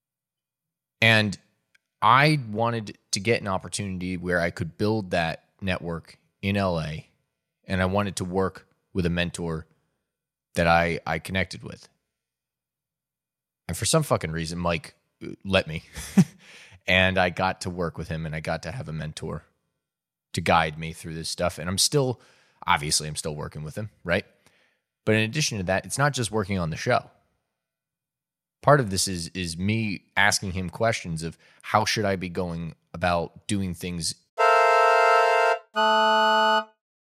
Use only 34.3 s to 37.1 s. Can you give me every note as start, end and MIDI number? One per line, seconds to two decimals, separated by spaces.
34.39 35.52 69
34.39 35.52 70
34.39 35.52 72
34.39 35.52 76
34.39 35.52 77
35.76 36.58 57
35.76 36.58 87
35.76 36.58 90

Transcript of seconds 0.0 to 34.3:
And I wanted to get an opportunity where I could build that network in LA and I wanted to work with a mentor that I I connected with. And for some fucking reason Mike uh, let me. and I got to work with him and I got to have a mentor to guide me through this stuff. And I'm still, obviously, I'm still working with him, right? But in addition to that, it's not just working on the show. Part of this is is me asking him questions of how should I be going about doing things